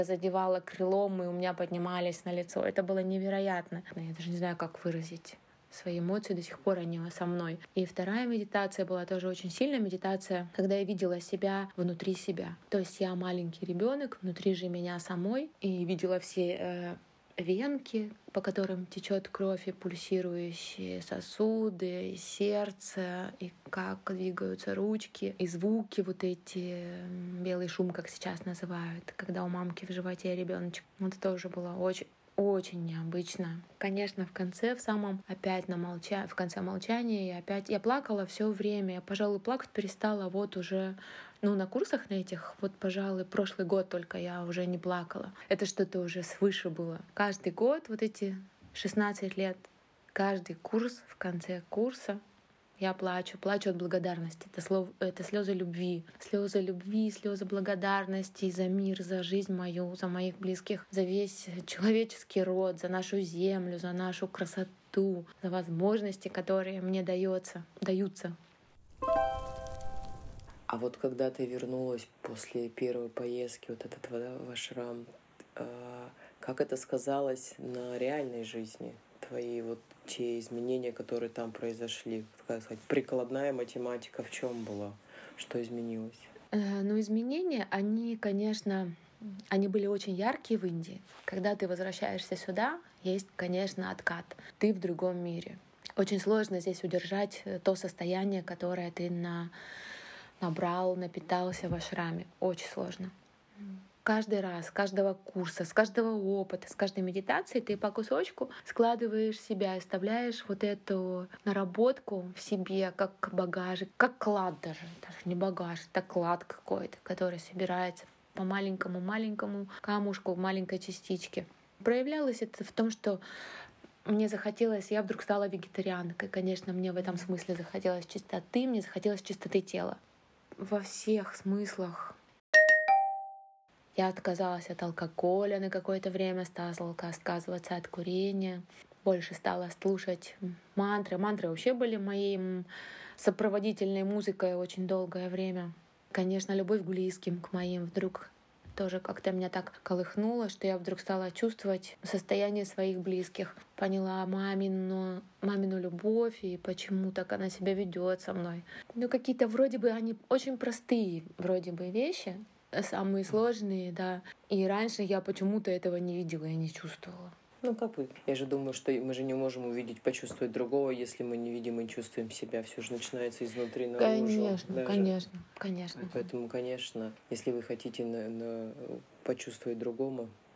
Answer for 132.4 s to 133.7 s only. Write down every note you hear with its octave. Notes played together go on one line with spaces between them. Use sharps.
D#5 A#6
A#6
G5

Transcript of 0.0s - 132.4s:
задевала крылом, и у меня поднимались на лицо. Это было невероятно. Я даже не знаю, как выразить свои эмоции, до сих пор они со мной. И вторая медитация была тоже очень сильная медитация, когда я видела себя внутри себя. То есть я маленький ребенок внутри же меня самой и видела все э, венки, по которым течет кровь и пульсирующие сосуды, и сердце, и как двигаются ручки, и звуки вот эти, белый шум, как сейчас называют, когда у мамки в животе ребеночек. Вот это тоже было очень очень необычно. Конечно, в конце, в самом опять на молча... в конце молчания я опять я плакала все время. Я, пожалуй, плакать перестала вот уже ну, на курсах на этих, вот, пожалуй, прошлый год только я уже не плакала. Это что-то уже свыше было. Каждый год, вот эти 16 лет, каждый курс, в конце курса я плачу, плачу от благодарности. Это, слов, это слезы любви. Слезы любви, слезы благодарности за мир, за жизнь мою, за моих близких, за весь человеческий род, за нашу землю, за нашу красоту, за возможности, которые мне дается, даются. А вот когда ты вернулась после первой поездки, вот этот в ашрам, а, как это сказалось на реальной жизни? Твои вот те изменения, которые там произошли, как сказать, прикладная математика в чем была? Что изменилось? Э, ну, изменения, они, конечно, они были очень яркие в Индии. Когда ты возвращаешься сюда, есть, конечно, откат. Ты в другом мире. Очень сложно здесь удержать то состояние, которое ты на набрал, напитался в ашраме. Очень сложно. Каждый раз, с каждого курса, с каждого опыта, с каждой медитации ты по кусочку складываешь себя, оставляешь вот эту наработку в себе, как багажик, как клад даже, даже не багаж, это клад какой-то, который собирается по маленькому-маленькому камушку, маленькой частичке. Проявлялось это в том, что мне захотелось, я вдруг стала вегетарианкой. Конечно, мне в этом смысле захотелось чистоты, мне захотелось чистоты тела во всех смыслах.